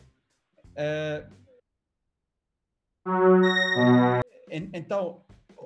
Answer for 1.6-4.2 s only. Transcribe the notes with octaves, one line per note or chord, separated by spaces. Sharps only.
F#3
A#6
B2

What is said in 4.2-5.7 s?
então,